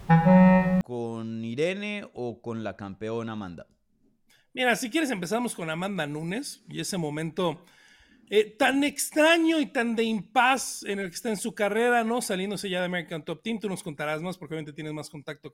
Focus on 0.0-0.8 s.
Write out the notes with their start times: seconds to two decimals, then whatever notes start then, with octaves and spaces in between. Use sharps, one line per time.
0.09 E3
0.26 F#3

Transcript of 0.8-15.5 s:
¿Con Irene o con la campeona Amanda? Mira, si quieres empezamos con Amanda Nunes y ese momento eh, tan extraño y tan de impas en el que está en su carrera, ¿no? Saliéndose ya de American Top Team, tú nos contarás más porque obviamente tienes más contacto